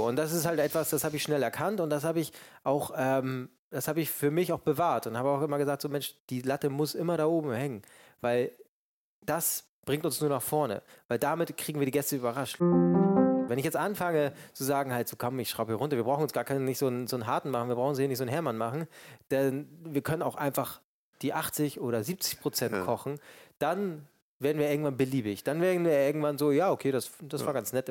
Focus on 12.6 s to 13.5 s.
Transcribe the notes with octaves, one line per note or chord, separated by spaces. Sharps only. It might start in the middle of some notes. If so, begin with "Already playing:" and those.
Already playing: F3
C4
G3
C4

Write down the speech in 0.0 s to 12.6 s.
Und das ist halt etwas, das habe ich schnell erkannt und das habe ich auch, ähm, das habe ich für mich auch bewahrt und habe auch immer gesagt, so Mensch, die Latte muss immer da oben hängen. Weil das bringt uns nur nach vorne, weil damit kriegen wir die Gäste überrascht.